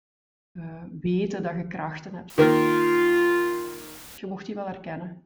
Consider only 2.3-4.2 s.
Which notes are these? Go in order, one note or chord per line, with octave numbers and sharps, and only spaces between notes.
D#3 A#3 F4 A#4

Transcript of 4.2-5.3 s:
Je mocht die wel herkennen.